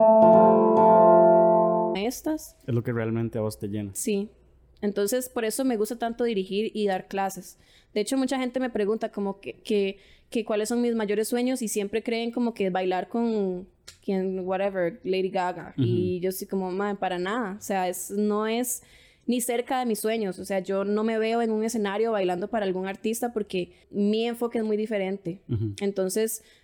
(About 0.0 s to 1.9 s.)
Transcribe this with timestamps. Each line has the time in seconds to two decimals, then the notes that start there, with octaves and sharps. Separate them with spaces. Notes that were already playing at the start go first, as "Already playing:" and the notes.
Already playing: A3
0.22 F3
0.33 G3
0.77 F3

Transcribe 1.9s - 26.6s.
estas. Es lo que realmente a vos te llena. Sí, entonces, por eso me gusta tanto dirigir y dar clases. De hecho, mucha gente me pregunta como que, que, que cuáles son mis mayores sueños y siempre creen como que bailar con quien, whatever, Lady Gaga. Y yo sí como, madre, para nada. O sea, es, no es ni cerca de mis sueños. O sea, yo no me veo en un escenario bailando para algún artista porque mi enfoque es muy diferente. Entonces,